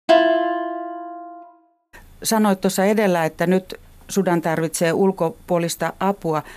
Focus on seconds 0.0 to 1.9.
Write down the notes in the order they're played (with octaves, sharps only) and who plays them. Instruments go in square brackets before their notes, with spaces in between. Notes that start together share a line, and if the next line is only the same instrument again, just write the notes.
[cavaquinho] E4 F4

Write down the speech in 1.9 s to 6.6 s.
Sanoit tuossa edellä, että nyt Sudan tarvitsee ulkopuolista apua.